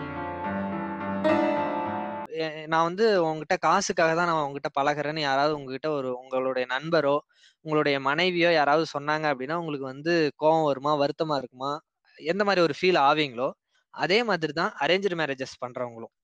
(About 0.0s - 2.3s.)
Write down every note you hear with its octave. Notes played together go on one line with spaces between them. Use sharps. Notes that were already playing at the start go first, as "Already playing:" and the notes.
Already playing: F2 D3 C#4
F3
G2
E3
G2
D#4
G#2 D4 E4
F3
G#2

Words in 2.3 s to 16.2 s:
நான் வந்து உங்ககிட்ட காசுக்காக தான் நான் உங்ககிட்ட பழகுறேன்னு யாராவது உங்ககிட்ட ஒரு உங்களுடைய நண்பரோ உங்களுடைய மனைவியோ யாராவது சொன்னாங்க அப்படின்னா உங்களுக்கு வந்து கோவம் வருமா? வருத்தமா இருக்குமா? எந்த மாதிரி ஒரு ஃபீல் ஆவீங்களோ அதே மாதிரி தான் அரேஞ்சு மேரேஜஸ் பண்றவங்களும்.